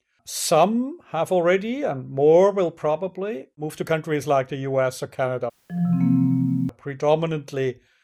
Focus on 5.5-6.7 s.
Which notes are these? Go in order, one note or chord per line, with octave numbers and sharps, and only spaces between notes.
F3
E3
C3
C4
A#3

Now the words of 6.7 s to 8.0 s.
predominantly